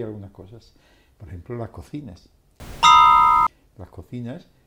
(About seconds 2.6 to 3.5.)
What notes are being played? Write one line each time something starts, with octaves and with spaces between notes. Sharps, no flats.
A#5 B5 D#6 E6 C7